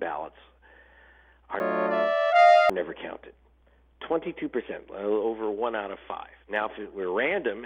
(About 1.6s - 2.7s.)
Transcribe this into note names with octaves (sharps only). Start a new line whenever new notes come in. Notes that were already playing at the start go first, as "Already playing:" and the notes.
Already playing: F#3 A3 D4 F4 C#5 D#5
D5 E5
D#5 F5